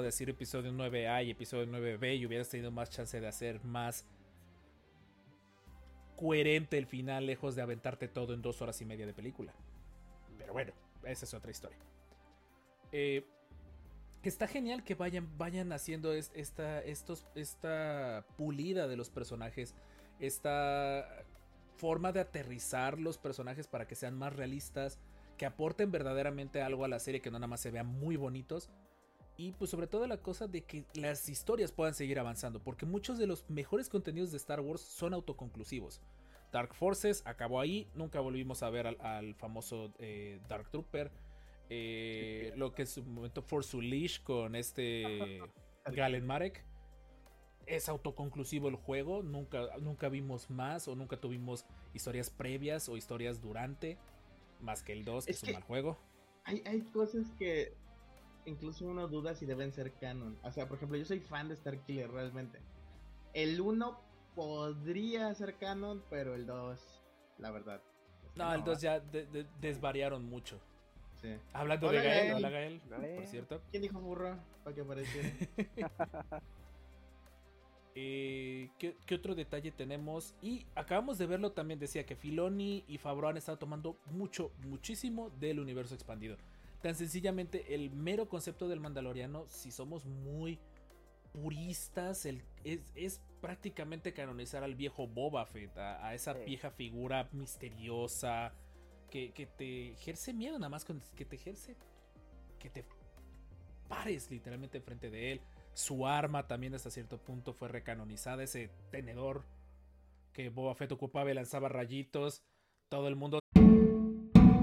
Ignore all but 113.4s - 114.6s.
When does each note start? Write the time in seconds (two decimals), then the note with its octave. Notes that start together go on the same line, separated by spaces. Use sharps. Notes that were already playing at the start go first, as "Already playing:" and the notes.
113.56 A3
114.35 B3